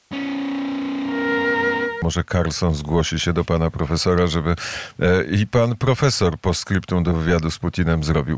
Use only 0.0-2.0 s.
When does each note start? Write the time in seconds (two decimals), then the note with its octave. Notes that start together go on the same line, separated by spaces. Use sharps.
0.12 B3 C#4
1.11 A#4